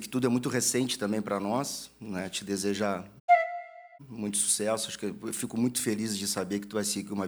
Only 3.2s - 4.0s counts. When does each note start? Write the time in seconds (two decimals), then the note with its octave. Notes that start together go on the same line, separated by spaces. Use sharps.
3.28 F5
3.34 E5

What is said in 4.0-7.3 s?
muito sucesso. Acho que eu fico muito feliz de saber que tu vai seguir uma